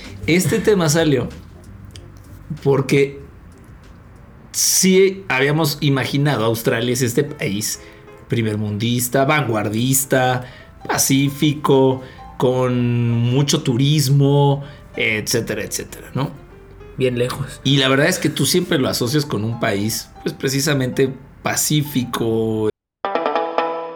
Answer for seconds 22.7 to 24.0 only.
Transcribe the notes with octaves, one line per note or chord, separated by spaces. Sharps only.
G3
E3
D3
E3
E3